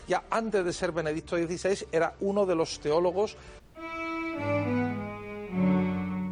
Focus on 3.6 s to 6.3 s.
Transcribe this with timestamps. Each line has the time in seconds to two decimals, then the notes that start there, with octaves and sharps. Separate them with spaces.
3.78 E4
4.36 G#2 E3 D4
4.65 B3
4.94 G#3
5.51 F#2 D3 F#3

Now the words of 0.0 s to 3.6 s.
Ya antes de ser Benedicto XVI era uno de los teólogos